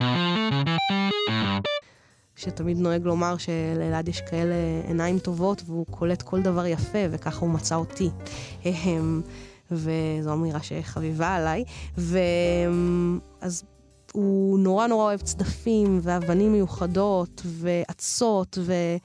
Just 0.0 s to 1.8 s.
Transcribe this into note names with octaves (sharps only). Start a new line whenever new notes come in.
B2
F3
A3
C#3
E3
G5
G3
G#4
A2
G2
D5